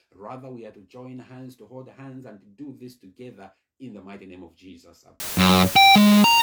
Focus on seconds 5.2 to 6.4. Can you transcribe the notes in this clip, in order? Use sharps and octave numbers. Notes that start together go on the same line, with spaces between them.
F#2
G5
G#3
A#5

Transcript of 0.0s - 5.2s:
Rather, we are to join hands, to hold hands, and to do this together in the mighty name of Jesus.